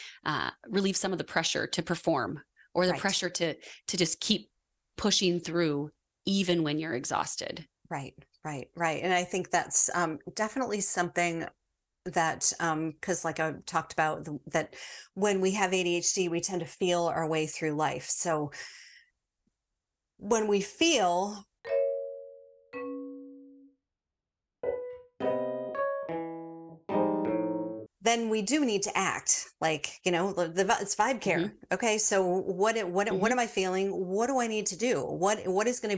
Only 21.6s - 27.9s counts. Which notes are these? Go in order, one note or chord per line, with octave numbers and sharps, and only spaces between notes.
A#4 C#5 E5
C#4 B4
B4
C3 B3 D#5
C#5
E3
F3 G3 G#3 D#4 A5
A2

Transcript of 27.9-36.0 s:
then we do need to act like you know the, the it's vibe care mm-hmm. okay so what what mm-hmm. what am i feeling what do i need to do what what is going to